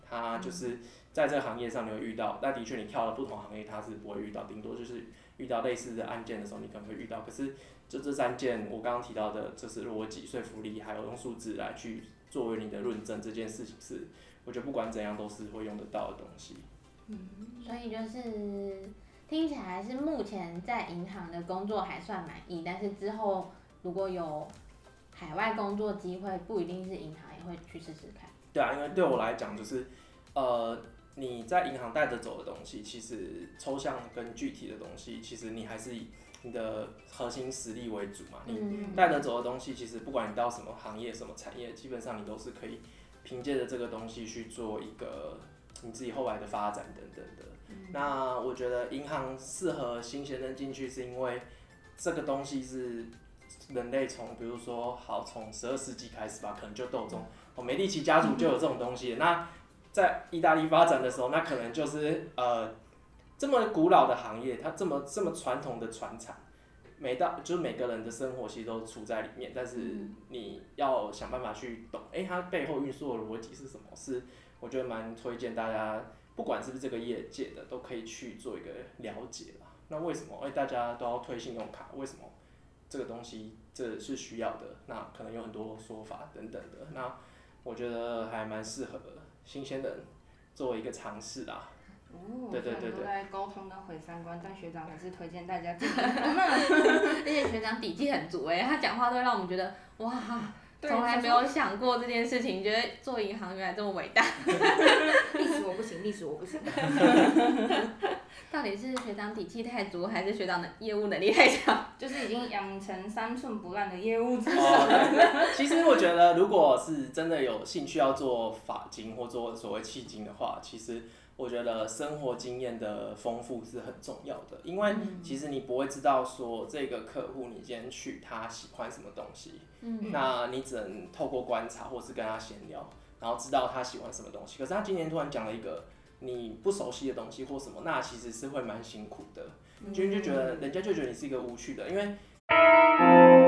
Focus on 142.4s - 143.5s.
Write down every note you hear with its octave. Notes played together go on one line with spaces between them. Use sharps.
D#4 E4 A#4 E5
A#1 F3 C4 A5